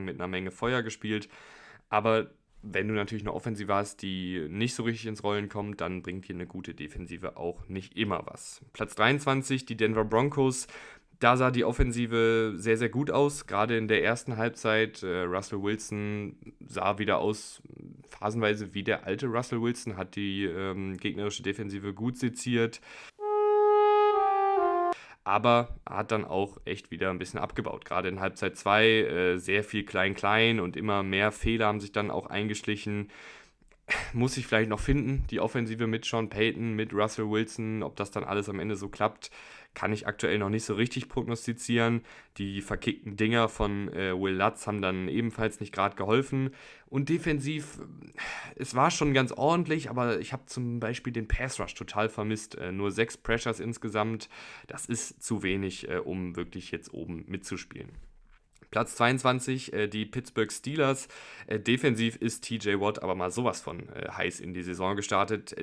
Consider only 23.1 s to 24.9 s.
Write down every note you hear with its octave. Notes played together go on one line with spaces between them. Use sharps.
G#4
G4
F4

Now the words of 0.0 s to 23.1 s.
mit einer Menge Feuer gespielt. Aber wenn du natürlich eine Offensive hast, die nicht so richtig ins Rollen kommt, dann bringt dir eine gute Defensive auch nicht immer was. Platz 23, die Denver Broncos da sah die Offensive sehr, sehr gut aus. Gerade in der ersten Halbzeit. Äh, Russell Wilson sah wieder aus, phasenweise wie der alte Russell Wilson, hat die ähm, gegnerische Defensive gut seziert.